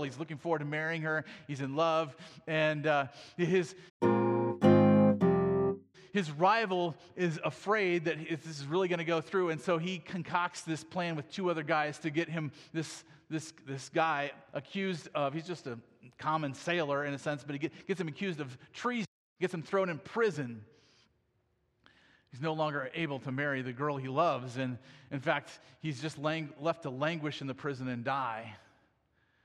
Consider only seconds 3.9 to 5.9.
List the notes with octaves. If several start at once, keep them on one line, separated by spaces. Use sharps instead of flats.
A#2 G#3 C4 F4 A#4
G#2 D#3 G#3 C4 F4
F2 C3 G3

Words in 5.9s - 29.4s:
his rival is afraid that this is really going to go through, and so he concocts this plan with two other guys to get him this, this, this guy accused of, he's just a common sailor in a sense, but he gets him accused of treason, gets him thrown in prison. He's no longer able to marry the girl he loves, and in fact, he's just lang- left to languish in the prison and die.